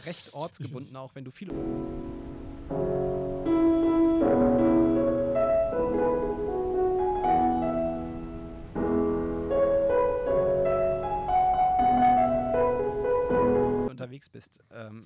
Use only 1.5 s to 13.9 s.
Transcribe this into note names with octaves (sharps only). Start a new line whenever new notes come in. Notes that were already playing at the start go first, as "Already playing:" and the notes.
Already playing: C#2 C#3 F#3 B3 E4
F#2 C#3 F#3
E4
E4
C#2 B2 G#3 B3 C#4
E4
C#5
E5
G#2 E3 B3 B4
G#4
B4
G#4
F#4
F#4
G#5
G#5
E2 E3 B3 F#5
E5
E2 E3 G#3
C#5
B4
F#2 C#3 F#3 C#5
E5
G#5
F#5
F#5
C#2 B2 B3 F#5
F#5
E5
E5
B4
G#4
B4
E2 B2 G#3 B3 B4
G#4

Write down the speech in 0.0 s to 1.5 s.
recht ortsgebunden, auch wenn du viel